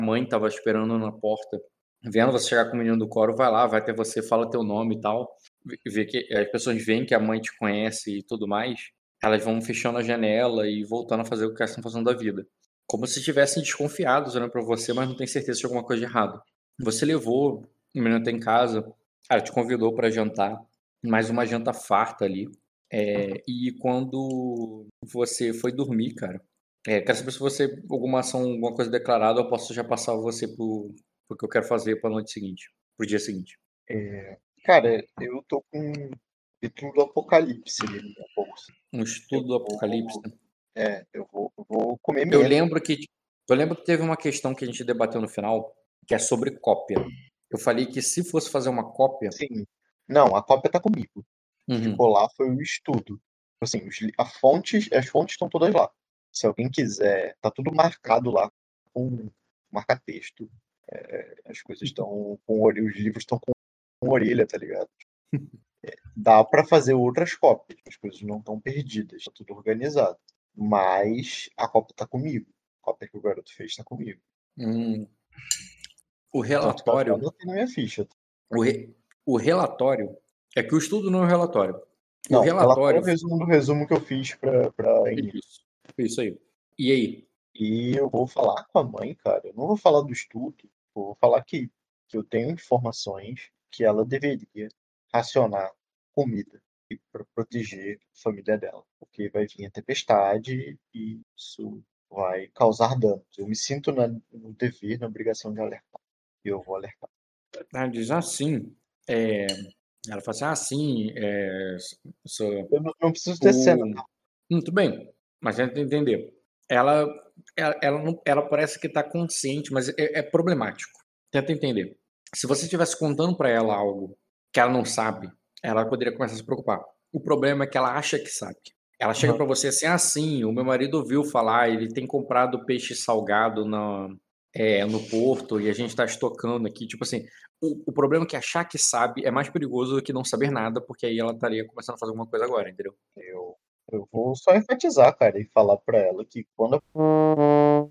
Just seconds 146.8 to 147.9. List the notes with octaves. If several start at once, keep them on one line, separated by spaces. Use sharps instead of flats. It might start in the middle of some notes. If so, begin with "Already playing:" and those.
D#3
D3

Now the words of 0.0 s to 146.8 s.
mãe estava esperando na porta, vendo você chegar com o menino do coro, vai lá, vai até você, fala teu nome e tal, vê que as pessoas veem que a mãe te conhece e tudo mais, elas vão fechando a janela e voltando a fazer o que elas estão fazendo da vida como se estivessem desconfiados olhando para você, mas não tem certeza de alguma coisa de errado. Você levou o menino até em casa, ela te convidou para jantar, mais uma janta farta ali. É, e quando você foi dormir, cara, é, quero saber se você alguma ação, alguma coisa declarada, eu posso já passar você pro, pro que eu quero fazer para a noite seguinte, pro dia seguinte. É, cara, eu tô com estudo do apocalipse ali na bolsa. Um estudo do apocalipse? É, eu vou, eu vou comer mesmo. Eu lembro que eu lembro que teve uma questão que a gente debateu no final, que é sobre cópia. Eu falei que se fosse fazer uma cópia. Sim. Não, a cópia tá comigo. O que uhum. ficou lá foi o estudo. Assim, os, a fontes, as fontes estão todas lá. Se alguém quiser, tá tudo marcado lá com marca-texto. É, as coisas estão com os livros estão com, com orelha, tá ligado? É, dá para fazer outras cópias, as coisas não estão perdidas, tá tudo organizado. Mas a cópia tá comigo. A cópia que o garoto fez tá comigo. Hum. O relatório. Não tem na minha ficha. O, re... o relatório. É que o estudo não é um relatório. O não, relatório. É o resumo do resumo que eu fiz pra. pra... Isso. Isso aí. E aí? E eu vou falar com a mãe, cara. Eu não vou falar do estudo. Vou falar que, que eu tenho informações que ela deveria racionar comida para proteger a família dela, porque vai vir a tempestade e isso vai causar danos. Eu me sinto na, no dever, na obrigação de alertar. E eu vou alertar. Ela diz assim. É... Ela fala assim: ah, sim. É... Sou... Eu não, não preciso ter o... cena, não. Muito bem, mas a gente entender. Ela, ela, ela, não, ela parece que está consciente, mas é, é, problemático. Tenta entender. Se você estivesse contando para ela algo que ela não sabe, ela poderia começar a se preocupar. O problema é que ela acha que sabe. Ela chega uhum. para você assim, assim, o meu marido ouviu falar, ele tem comprado peixe salgado na, é, no porto e a gente está estocando aqui. Tipo assim, o, o, problema é que achar que sabe é mais perigoso do que não saber nada, porque aí ela estaria começando a fazer alguma coisa agora, entendeu? Eu, eu vou só enfatizar, cara, e falar para ela que quando a